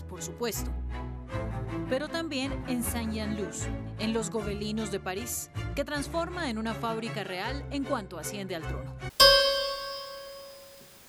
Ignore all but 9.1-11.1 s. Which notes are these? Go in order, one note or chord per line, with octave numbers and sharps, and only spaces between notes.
C5 C#5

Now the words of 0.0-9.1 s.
por supuesto, pero también en Saint-Jean-Luz, en los Gobelinos de París, que transforma en una fábrica real en cuanto asciende al trono.